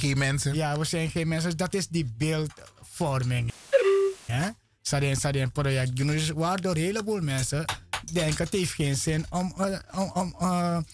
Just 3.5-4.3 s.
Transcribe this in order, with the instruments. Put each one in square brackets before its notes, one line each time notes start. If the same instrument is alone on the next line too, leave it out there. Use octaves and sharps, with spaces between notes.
[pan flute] C#5
B4
G4